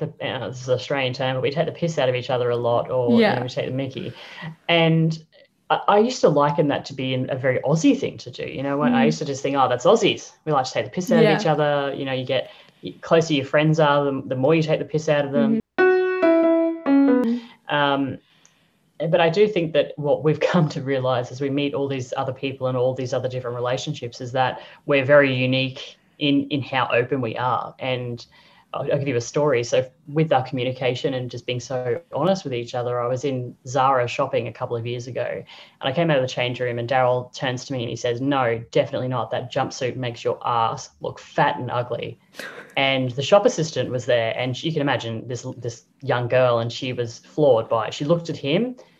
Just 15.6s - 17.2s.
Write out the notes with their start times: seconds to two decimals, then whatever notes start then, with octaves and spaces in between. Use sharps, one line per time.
15.78 F#4
16.22 E4
16.43 E4
16.86 C#4
17.08 B3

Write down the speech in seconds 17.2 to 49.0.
Mm-hmm. Um, but I do think that what we've come to realize as we meet all these other people and all these other different relationships is that we're very unique in in how open we are and I'll, I'll, give you a story. So with our communication and just being so honest with each other, I was in Zara shopping a couple of years ago, and I came out of the change room, and Daryl turns to me and he says, "No, definitely not. That jumpsuit makes your ass look fat and ugly." And the shop assistant was there, and you can imagine this this young girl, and she was floored by it. She looked at him,